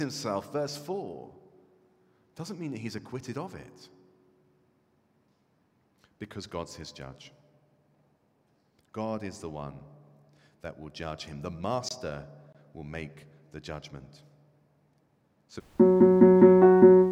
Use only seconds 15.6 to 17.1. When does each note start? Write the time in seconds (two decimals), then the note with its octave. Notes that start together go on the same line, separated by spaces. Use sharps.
15.80 F#3
16.00 F#3
16.21 F#3
16.42 F#3
16.62 F#4
16.82 F#3